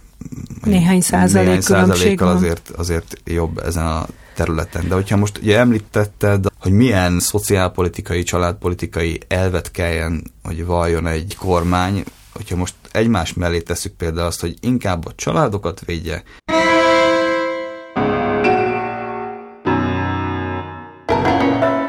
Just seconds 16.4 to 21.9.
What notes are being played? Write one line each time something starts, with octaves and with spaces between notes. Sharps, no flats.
E4 C5
G1 C#2 G#2
A#1 F#4 D7 E7
F#2 B2 D#3
F#1 B2 E4 A#4 A5 A#5
B3 C#4 E4 F4 F#5 A#5
A#2 B3 C#4
C#5 E5 B5 E6 A6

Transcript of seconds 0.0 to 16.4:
néhány százalék néhány százalékkal azért, azért jobb ezen a területen. De hogyha most ugye említetted, hogy milyen szociálpolitikai, családpolitikai elvet kelljen, hogy valljon egy kormány, hogyha most egymás mellé tesszük például azt, hogy inkább a családokat védje,